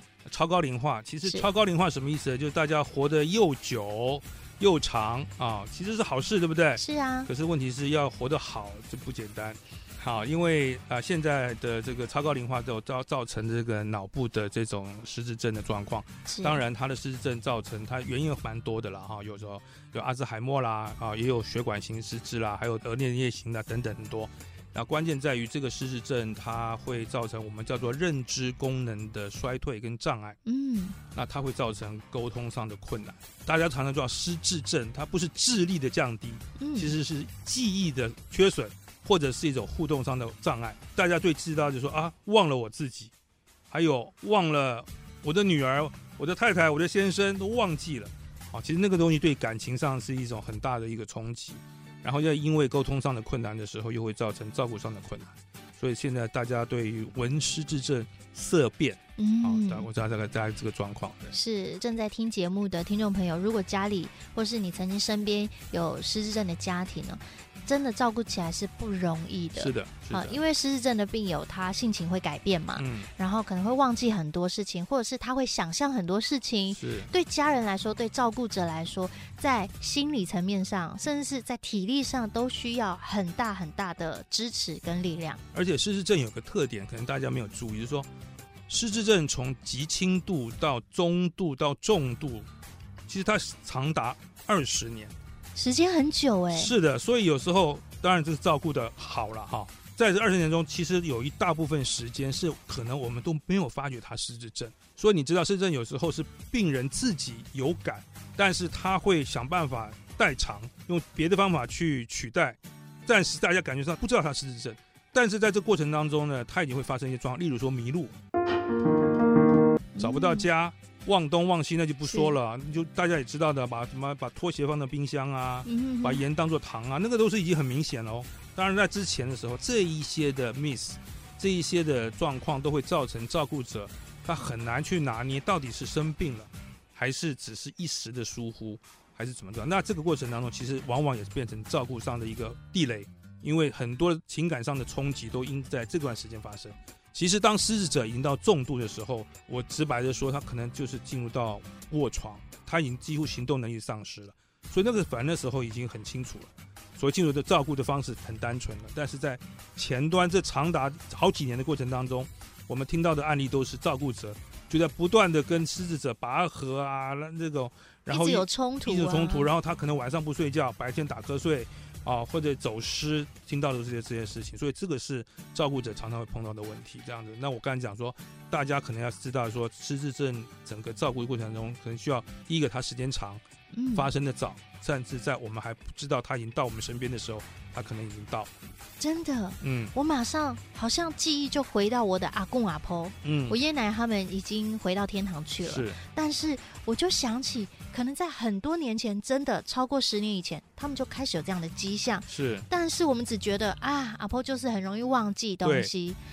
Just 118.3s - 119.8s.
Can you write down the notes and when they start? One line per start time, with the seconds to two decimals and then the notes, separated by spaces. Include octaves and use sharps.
118.34 F4
118.51 F4
118.69 A#3
118.85 D#3
119.02 A#3
119.19 A#3
119.36 D#3
119.54 D#3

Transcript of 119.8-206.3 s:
找不到家。嗯忘东忘西那就不说了，就大家也知道的，把什么把拖鞋放到冰箱啊，把盐当做糖啊，那个都是已经很明显了哦。当然在之前的时候，这一些的 miss，这一些的状况都会造成照顾者他很难去拿捏到底是生病了，还是只是一时的疏忽，还是怎么着。那这个过程当中，其实往往也是变成照顾上的一个地雷，因为很多情感上的冲击都应在这段时间发生。其实，当失智者已经到重度的时候，我直白的说，他可能就是进入到卧床，他已经几乎行动能力丧失了。所以那个反正那时候已经很清楚了，所以进入的照顾的方式很单纯了。但是在前端这长达好几年的过程当中，我们听到的案例都是照顾者就在不断的跟失智者拔河啊，那这种，然后一直有冲突、啊，一直有冲突，然后他可能晚上不睡觉，白天打瞌睡。啊，或者走失，听到的这些这些事情，所以这个是照顾者常常会碰到的问题。这样子，那我刚才讲说，大家可能要知道说，失智症整个照顾过程中，可能需要第一个，它时间长，发生的早，嗯、甚至在我们还不知道他已经到我们身边的时候，他可能已经到。真的，嗯，我马上好像记忆就回到我的阿公阿婆，嗯，我爷爷奶奶他们已经回到天堂去了，是，但是我就想起，可能在很多年前，真的超过十年以前，他们就开始有这样的迹象，是，但是我们只觉得啊，阿婆就是很容易忘记东西，